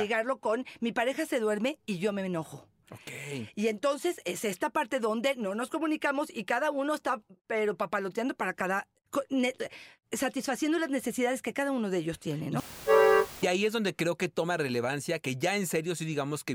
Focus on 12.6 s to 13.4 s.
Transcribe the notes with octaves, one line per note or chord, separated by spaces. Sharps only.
G3 G4 A4 C#5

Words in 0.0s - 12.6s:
ligarlo con mi pareja se duerme y yo me enojo. Y entonces es esta parte donde no nos comunicamos y cada uno está, pero papaloteando para cada. Satisfaciendo las necesidades que cada uno de ellos tiene, ¿no?